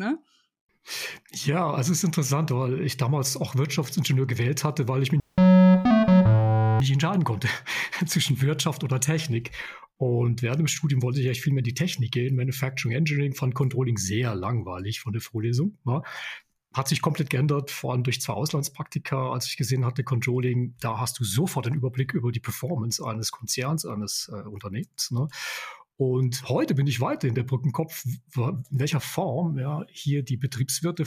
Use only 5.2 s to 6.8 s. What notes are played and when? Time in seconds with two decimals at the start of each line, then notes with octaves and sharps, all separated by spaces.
5.38 F#3
5.85 B3
5.91 A3
6.08 F#3
6.25 A2